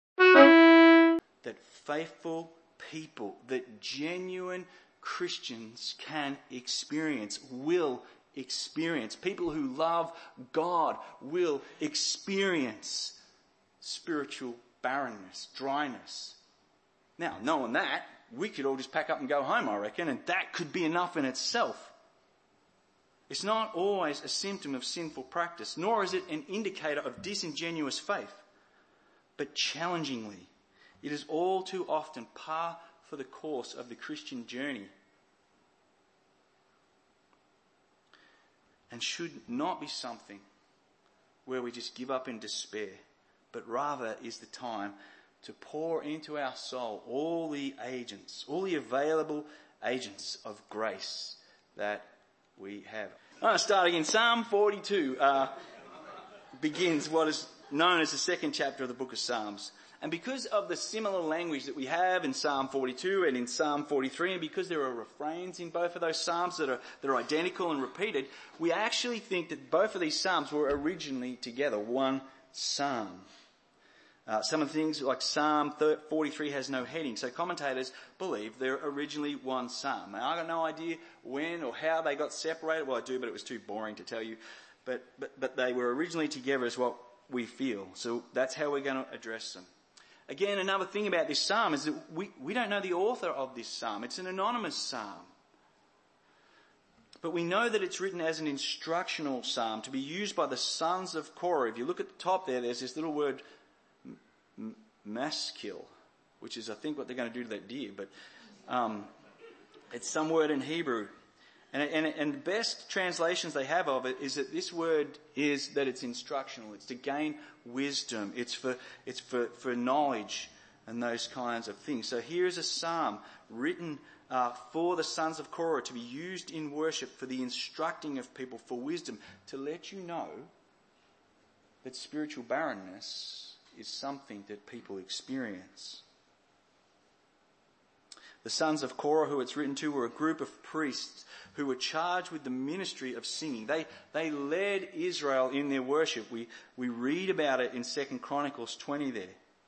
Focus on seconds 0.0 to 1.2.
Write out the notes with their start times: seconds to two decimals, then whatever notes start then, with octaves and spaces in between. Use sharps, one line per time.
0.20 F#4
0.35 C#4 E4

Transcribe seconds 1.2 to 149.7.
that faithful people, that genuine Christians can experience, will experience. People who love God will experience spiritual barrenness, dryness. Now, knowing that, we could all just pack up and go home, I reckon, and that could be enough in itself. It's not always a symptom of sinful practice, nor is it an indicator of disingenuous faith. But challengingly, it is all too often par for the course of the Christian journey. And should not be something where we just give up in despair, but rather is the time to pour into our soul all the agents, all the available agents of grace that we have. I'm start again. Psalm 42 uh, begins what is known as the second chapter of the book of Psalms. And because of the similar language that we have in Psalm 42 and in Psalm 43, and because there are refrains in both of those Psalms that are, that are identical and repeated, we actually think that both of these Psalms were originally together, one Psalm. Uh, some of the things like Psalm 43 has no heading, so commentators believe they're originally one psalm. Now, I got no idea when or how they got separated. Well, I do, but it was too boring to tell you. But, but, but they were originally together is what we feel. So that's how we're going to address them. Again, another thing about this psalm is that we, we don't know the author of this psalm. It's an anonymous psalm. But we know that it's written as an instructional psalm to be used by the sons of Korah. If you look at the top there, there's this little word maskil, which is I think what they're going to do to that deer, but um, it's some word in Hebrew. And, and, and the best translations they have of it is that this word is that it's instructional. It's to gain wisdom. It's for, it's for, for knowledge and those kinds of things. So here is a psalm written uh, for the sons of Korah to be used in worship for the instructing of people for wisdom to let you know that spiritual barrenness is something that people experience. The sons of Korah who it's written to were a group of priests who were charged with the ministry of singing. They, they led Israel in their worship. We, we read about it in 2 Chronicles 20 there.